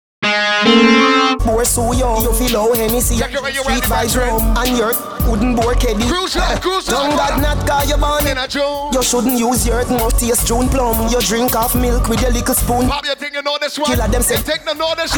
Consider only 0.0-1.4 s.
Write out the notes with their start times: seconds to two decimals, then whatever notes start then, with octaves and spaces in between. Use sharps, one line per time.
0.24 G#3
0.66 A3 A#3 C4 C#4 A4
1.00 C#6 D#6